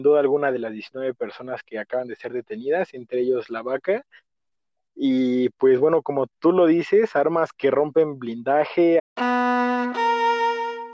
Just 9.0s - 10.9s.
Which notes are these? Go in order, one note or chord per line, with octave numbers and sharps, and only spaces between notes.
B3
A#4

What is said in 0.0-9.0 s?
duda alguna, de las 19 personas que acaban de ser detenidas, entre ellos la vaca. Y pues bueno, como tú lo dices, armas que rompen blindaje,